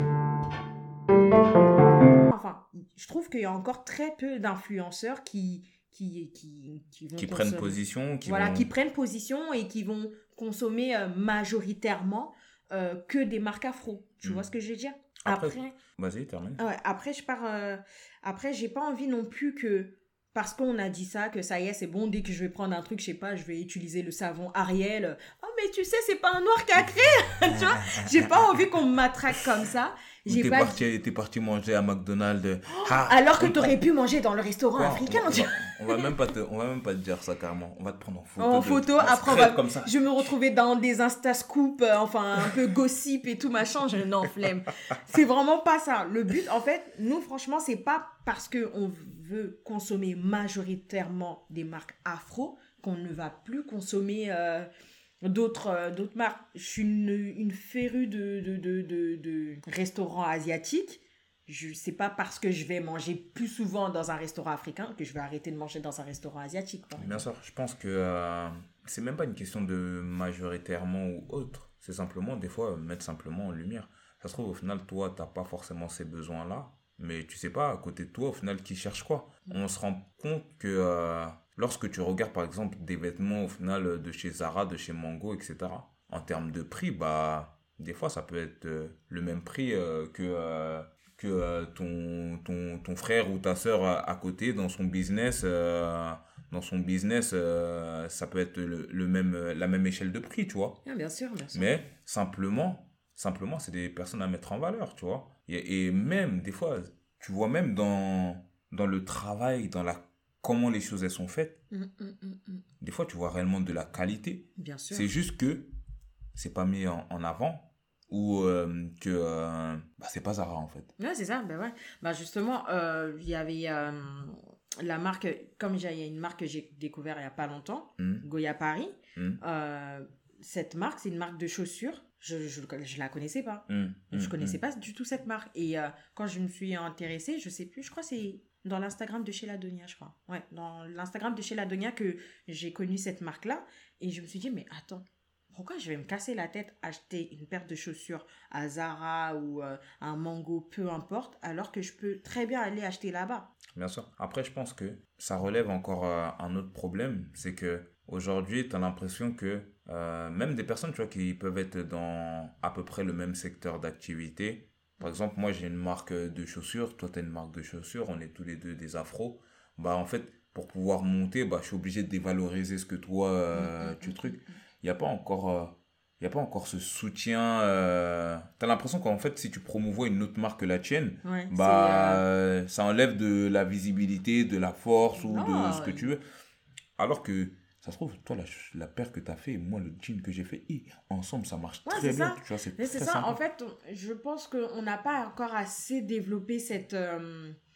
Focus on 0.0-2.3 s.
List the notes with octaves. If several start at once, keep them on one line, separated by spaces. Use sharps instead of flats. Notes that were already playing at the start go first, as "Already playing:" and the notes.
Already playing: D3
G3
A3
F3
D3
C3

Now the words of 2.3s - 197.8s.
enfin, je trouve qu'il y a encore très peu d'influenceurs qui qui qui qui vont Qui prennent position, qui voilà, vont... qui prennent position et qui vont consommer euh, majoritairement euh, que des marques afro. Tu vois ce que je veux dire? Après- Après, Vas-y, termine. ouais, après je pars. euh, après, j'ai pas envie non plus que parce qu'on a dit ça que ça y est, c'est bon. Dès que je vais prendre un truc, je sais pas, je vais utiliser le savon Ariel. Oh mais tu sais, c'est pas un noir qui a créé. tu vois? J'ai pas envie qu'on me matraque comme ça. J'ai pas. parti, t'es parti manger à McDonald's. Ah, Alors que t'aurais pu manger dans le restaurant Quoi, africain. on, va, on va même pas te, on va même pas te dire ça carrément. On va te prendre en photo. en de- photo, après on va, comme ça. je vais me retrouver dans des Insta Scoop, euh, enfin un peu gossip et tout machin, je, non, flemme. C'est vraiment pas ça. Le but, en fait, nous, franchement, c'est pas parce que on veut consommer majoritairement des marques afro qu'on ne va plus consommer euh, d'autres euh, d'autres marques. Je suis une, une férue de, de, de, de, restaurants asiatiques. Je sais pas parce que je vais manger plus souvent dans un restaurant africain que je vais arrêter de manger dans un restaurant asiatique. Bien sûr, je pense que euh, c'est même pas une question de majoritairement ou autre. C'est simplement, des fois, mettre simplement en lumière. Ça se trouve, au final, toi, t'as pas forcément ces besoins-là. Mais tu sais pas, à côté de toi, au final, qui cherche quoi On se rend compte que euh, lorsque tu regardes, par exemple, des vêtements, au final, de chez Zara, de chez Mango, etc., en termes de prix, bah, des fois, ça peut être euh, le même prix euh, que, euh, que ton, ton, ton frère ou ta sœur à, à côté dans son business. euh, dans son business, euh, ça peut être le, le même, la même échelle de prix, tu vois. Ah, bien sûr, bien sûr. Mais simplement, simplement, c'est des personnes à mettre en valeur, tu vois. Et, et même, des fois, tu vois même dans, dans le travail, dans la, comment les choses elles sont faites, hum, hum, hum. des fois, tu vois réellement de la qualité. Bien sûr. C'est juste que c'est pas mis en, en avant ou euh, que euh, bah, c'est pas Zara en fait. Ouais, c'est ça, ben ouais. Bah justement, euh, il y avait euh, la marque, comme il y a une marque que j'ai découvert il y a pas longtemps. Goya Paris. Euh, cette marque, c'est une marque de chaussures. Je, je, je la connaissais pas. Je Hmm. connaissais pas du tout cette marque. Et euh, quand je me suis intéressée, je sais plus, je crois que c'est dans l'Instagram de chez Ladonia, je crois. Ouais, dans l'Instagram de chez Ladonia que j'ai connu cette marque-là. Et je me suis dit, mais attends, pourquoi je vais me casser la tête acheter une paire de chaussures à Zara ou euh, à un Mango, peu importe, alors que je peux très bien aller acheter là-bas? Bien sûr. Après, je pense que ça relève encore euh, un autre problème, c'est que aujourd'hui, tu as l'impression que euh, même des personnes, tu vois, qui peuvent être dans à peu près le même secteur d'activité. Par exemple, moi, j'ai une marque de chaussures, toi, tu as une marque de chaussures, on est tous les deux des afros. Bah, en fait, pour pouvoir monter, bah, je suis obligé de dévaloriser ce que toi, euh, tu trucs. Il n'y a pas encore... euh, il y a pas encore ce soutien. Euh... T'as l'impression qu'en fait, si tu promouvois une autre marque que la tienne, Ouais, bah euh, euh, ça enlève de la visibilité, de la force ou Non, de ce que euh, tu veux. Alors que ça se trouve, toi, la, la paire que t'as fait, et moi, le jean que j'ai fait, hi, ensemble, ça marche Ouais, très c'est bien. ça. Tu vois, c'est Mais c'est très ça, sympa. en fait, je pense qu'on n'a pas encore assez développé cette, euh,